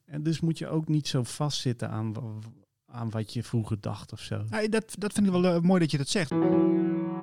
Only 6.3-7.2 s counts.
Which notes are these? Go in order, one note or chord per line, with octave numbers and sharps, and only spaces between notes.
E3
F#3
E3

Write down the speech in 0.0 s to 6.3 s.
En dus moet je ook niet zo vastzitten aan, aan wat je vroeger dacht of zo. Ja, dat, dat vind ik wel eh, mooi dat je dat zegt.